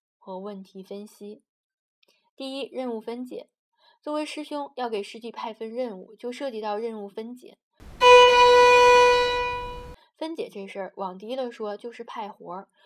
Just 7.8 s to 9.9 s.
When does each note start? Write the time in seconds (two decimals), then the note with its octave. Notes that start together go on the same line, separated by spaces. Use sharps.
8.02 B4
8.31 B4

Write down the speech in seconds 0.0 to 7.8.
和问题分析。第一，任务分解。作为师兄，要给师弟派分任务，就涉及到任务分解。